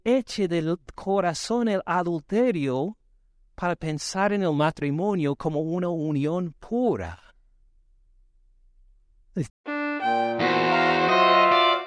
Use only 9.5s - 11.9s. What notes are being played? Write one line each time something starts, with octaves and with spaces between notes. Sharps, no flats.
D4
A#2 G5
E2 F#4 C5
F5 A#5
F#3 F4 D#5 E5
D5 F5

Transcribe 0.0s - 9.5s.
eche del corazón el adulterio para pensar en el matrimonio como una unión pura les